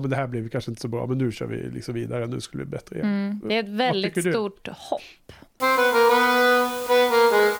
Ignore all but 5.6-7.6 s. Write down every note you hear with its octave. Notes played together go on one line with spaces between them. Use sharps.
C4 C5
B3 B4
A#3 A#4
B3 B4
B3 B4
A#3 A#4
G#3 G#4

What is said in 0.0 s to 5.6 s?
men det här blev kanske inte så bra, men nu kör vi liksom vidare, nu skulle det bli bättre igen. Mm, det är ett väldigt stort hopp